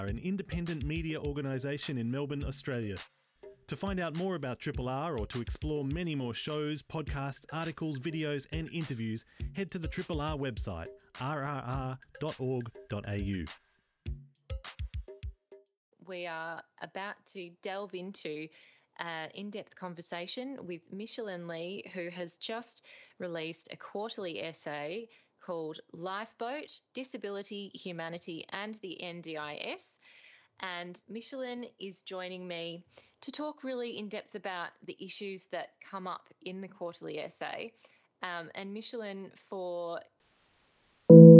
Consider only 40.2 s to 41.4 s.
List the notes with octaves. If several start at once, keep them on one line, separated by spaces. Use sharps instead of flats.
E3 A3 E4 B4